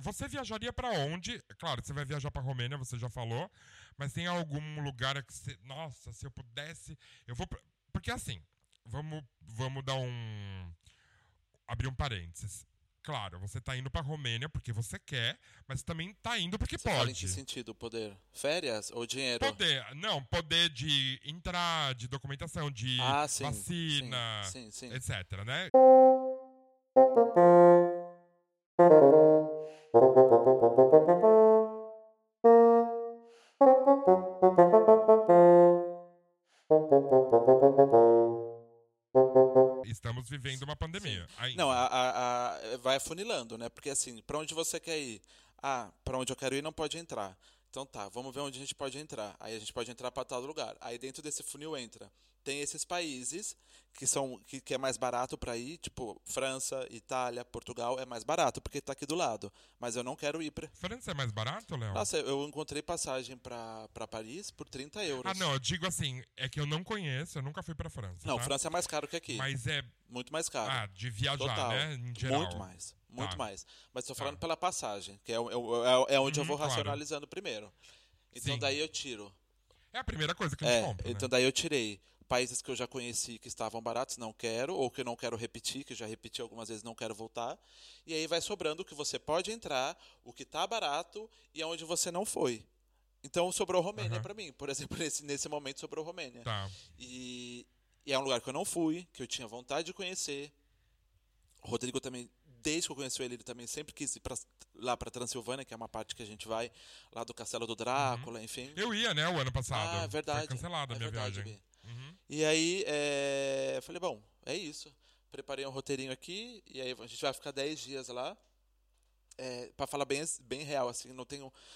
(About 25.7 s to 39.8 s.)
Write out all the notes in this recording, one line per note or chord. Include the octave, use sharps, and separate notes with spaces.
C4
C4
A#3
F3
F3
D#3
C#3
D#3
A#2
C3
C3
A#2
C3
A#2
C3
D#3
F3
A3
A#3
C#4
C4
C#4
F#3
F#3
F3
A3
A3
A3
F3
D#3
C#3
C3
A#2
C3
C#3
C#3
A#2
C3
C3
C3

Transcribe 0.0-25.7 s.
Você viajaria pra onde? Claro, você vai viajar pra Romênia, você já falou, mas tem algum lugar que você, nossa, se eu pudesse, eu vou pra... porque assim, vamos vamos dar um abrir um parênteses. Claro, você tá indo pra Romênia porque você quer, mas também tá indo porque Você fala em pode. que sentido, poder? Férias ou dinheiro? Poder, não, poder de entrar, de documentação, de Ah, sim, vacina, sim, sim, etc, né?